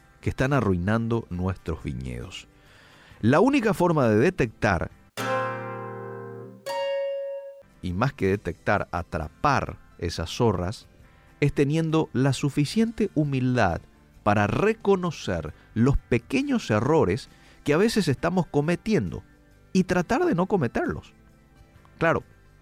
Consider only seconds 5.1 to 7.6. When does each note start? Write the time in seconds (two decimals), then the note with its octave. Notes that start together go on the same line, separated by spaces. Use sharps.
5.17 A#2 G3 C4 C5
6.66 C#5 A#5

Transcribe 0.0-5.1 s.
que están arruinando nuestros viñedos. La única forma de detectar,